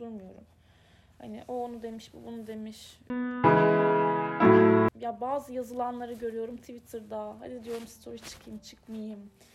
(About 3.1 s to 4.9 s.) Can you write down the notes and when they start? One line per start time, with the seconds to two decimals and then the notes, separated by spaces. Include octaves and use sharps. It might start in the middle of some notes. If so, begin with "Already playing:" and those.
Already playing: B3
3.44 C#3 E3 G#3
4.40 A2 F#3 A3 E4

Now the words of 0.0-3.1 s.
durmuyorum. Hani o onu demiş, bu bunu demiş.